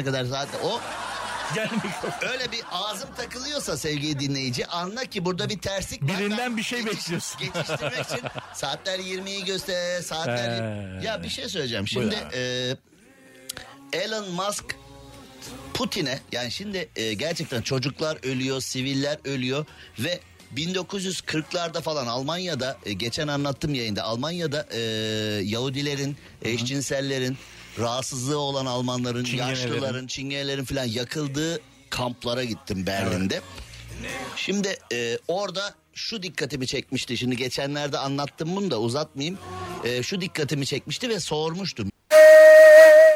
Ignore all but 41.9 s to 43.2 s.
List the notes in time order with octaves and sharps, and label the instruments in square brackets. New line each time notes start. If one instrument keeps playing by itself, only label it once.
[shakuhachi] D#5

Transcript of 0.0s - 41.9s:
kadar saat o Gel mikrofon. Öyle bir ağzım takılıyorsa sevgili dinleyici anla ki burada bir terslik var. Birinden bir şey geçiş- bekliyorsun. Geçiştirmek için saatler 20'yi göster saatler... Ee. ya bir şey söyleyeceğim. Şimdi e, Elon Musk Putin'e yani şimdi e, gerçekten çocuklar ölüyor, siviller ölüyor ve 1940'larda falan Almanya'da e, geçen anlattım yayında Almanya'da e, Yahudilerin, eşcinsellerin, rahatsızlığı olan Almanların, Çingenelerin. yaşlıların, çingenelerin falan yakıldığı kamplara gittim Berlin'de. Şimdi e, orada şu dikkatimi çekmişti. Şimdi geçenlerde anlattım bunu da uzatmayayım. E, şu dikkatimi çekmişti ve sormuştum.